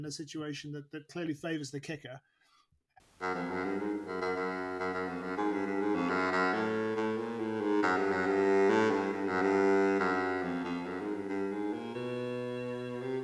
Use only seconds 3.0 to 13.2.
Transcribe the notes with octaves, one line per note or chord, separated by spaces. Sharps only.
F#2
F2
F#2
G2
G#2
F#2
F#2
F#2
F#2
F#2
F2
F#2
G#2
G2
G2
G#2
F2
F#2
F#2
A2
A2
A#2
A2
G#2
F#2
G2
F#2
G2
A2
G2
G2
F#2
G2
F#2
F2
F2
F#2
G#2
G2
G2
G#2
A#2
B2
C3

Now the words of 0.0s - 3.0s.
a situation that, that clearly favors the kicker